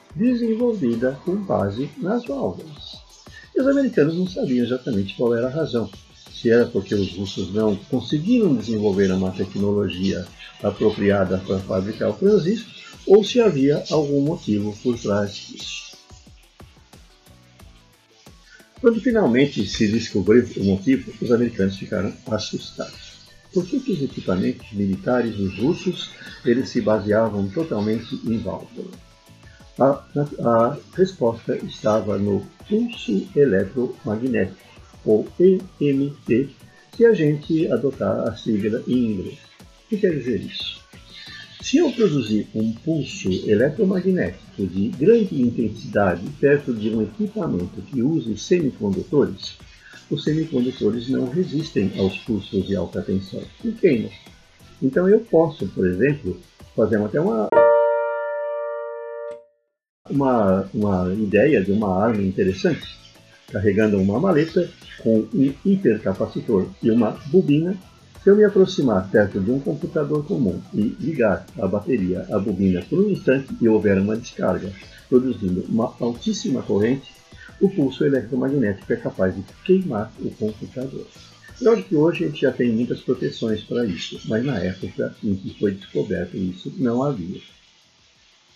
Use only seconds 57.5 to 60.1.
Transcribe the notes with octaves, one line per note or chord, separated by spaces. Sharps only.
A#4 D5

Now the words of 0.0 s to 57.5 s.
desenvolvida com base nas válvulas. E os americanos não sabiam exatamente qual era a razão. Se era porque os russos não conseguiram desenvolver uma tecnologia apropriada para fabricar o transistor, ou se havia algum motivo por trás disso. Quando finalmente se descobriu o motivo, os americanos ficaram assustados. Por que, os equipamentos militares dos russos eles se baseavam totalmente em válvula? A, a, a resposta estava no pulso eletromagnético, ou EMP, se a gente adotar a sigla em inglês. O que quer dizer isso? Se eu produzir um pulso eletromagnético de grande intensidade perto de um equipamento que use semicondutores, os semicondutores não resistem aos pulsos de alta tensão e queimam. Então eu posso, por exemplo, fazer até uma,